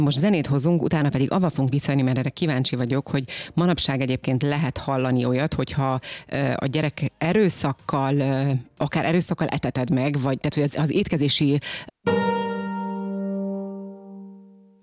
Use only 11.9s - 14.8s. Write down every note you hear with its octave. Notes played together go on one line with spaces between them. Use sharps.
G3 A#4 A#5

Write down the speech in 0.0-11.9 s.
Most zenét hozunk, utána pedig avva fogunk visszajönni, mert erre kíváncsi vagyok, hogy manapság egyébként lehet hallani olyat, hogyha a gyerek erősz erőszakkal, akár erőszakkal eteted meg, vagy tehát, hogy az, az étkezési